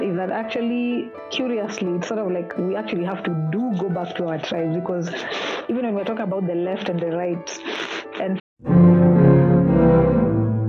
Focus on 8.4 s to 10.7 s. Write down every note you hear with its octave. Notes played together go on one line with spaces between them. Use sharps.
G1 F#2 D3 F3 C4
C2 C#3 F3 A#3
C2 C3 E3 G3 A#3 C4
A2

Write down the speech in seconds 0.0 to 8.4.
is that actually, curiously, it's sort of like we actually have to do go back to our tribes because even when we're talking about the left and the right, and